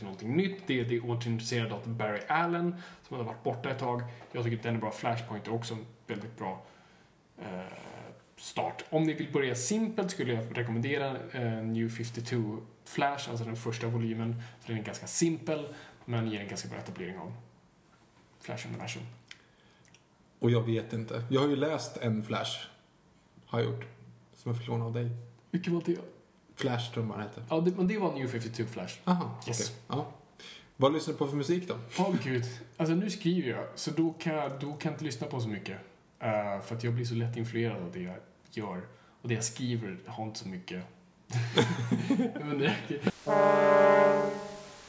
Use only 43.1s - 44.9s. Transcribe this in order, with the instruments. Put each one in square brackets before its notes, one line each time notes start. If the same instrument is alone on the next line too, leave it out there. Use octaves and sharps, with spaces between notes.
[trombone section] D3 G3 G#3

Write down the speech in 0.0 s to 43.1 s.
någonting nytt. Det är, det är återintresserad av Barry Allen som hade varit borta ett tag. Jag tycker att den är bra. Flashpoint är också en väldigt bra uh, start. Om ni vill börja simpelt skulle jag rekommendera uh, New 52 Flash, alltså den första volymen. För den är ganska simpel men ger en ganska bra etablering av Flash-universum. Och jag vet inte. Jag har ju läst en Flash. Har jag gjort. Som jag fick låna av dig. Vilken var det? Flash tror jag den heter. Ja, det, men det var New 52 Flash. Aha, Yes. okej. Ja. Vad lyssnar du på för musik då? Åh gud. Alltså nu skriver jag, så då kan jag, då kan jag inte lyssna på så mycket. Eh, för att jag blir så lätt influerad av det jag gör. Och det jag skriver har inte så mycket. men det,